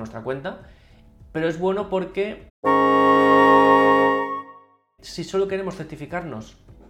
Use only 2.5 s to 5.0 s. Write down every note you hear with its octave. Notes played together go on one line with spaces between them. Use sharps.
G#2 D#3 C#4 A#5 C#6